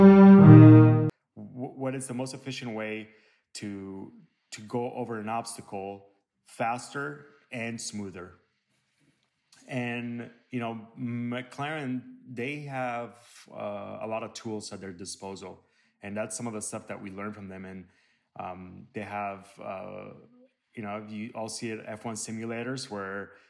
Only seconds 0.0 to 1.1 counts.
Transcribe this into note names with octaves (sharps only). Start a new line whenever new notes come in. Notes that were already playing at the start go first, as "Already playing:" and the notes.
Already playing: G3
A#2 D#3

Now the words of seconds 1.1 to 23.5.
W- what is the most efficient way to to go over an obstacle faster and smoother? And you know, McLaren they have uh, a lot of tools at their disposal, and that's some of the stuff that we learn from them. And um, they have, uh, you know, you all see it F1 simulators where